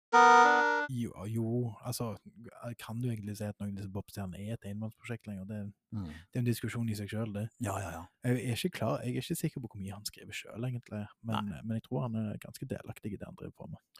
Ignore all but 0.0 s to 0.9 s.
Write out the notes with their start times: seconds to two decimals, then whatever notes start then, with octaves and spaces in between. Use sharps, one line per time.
0.13 B3 A#4
0.44 D4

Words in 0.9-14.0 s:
Jo, jo, altså Kan du egentlig si at noen av disse popstjernene er et enmannsprosjekt lenger? Det, Mm. det er en diskusjon i seg sjøl, det. Ja, ja, ja. Jeg er ikke klar, jeg er ikke sikker på hvor mye han skriver sjøl, egentlig. Men, men jeg tror han er ganske delaktig i det han driver på med.